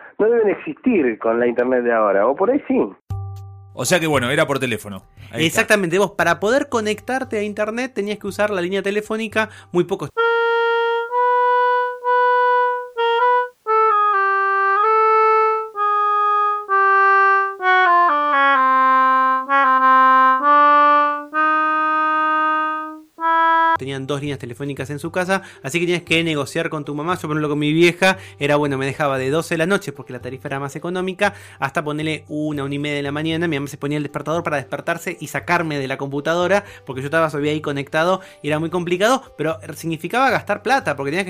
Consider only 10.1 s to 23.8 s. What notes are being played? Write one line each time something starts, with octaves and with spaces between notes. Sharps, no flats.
A#4
B4
B4
A#4
B4
A4
G#4
G4
G#4
A4
G#4
G4
F#4
F4
D4
C#4
C4
C#4
C4
C4
D4
D#4
E4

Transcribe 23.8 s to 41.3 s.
tenían dos líneas telefónicas en su casa, así que tenías que negociar con tu mamá, yo por ejemplo con mi vieja era bueno, me dejaba de 12 de la noche porque la tarifa era más económica, hasta ponerle una, una y media de la mañana, mi mamá se ponía el despertador para despertarse y sacarme de la computadora, porque yo estaba todavía ahí conectado y era muy complicado, pero significaba gastar plata, porque tenías que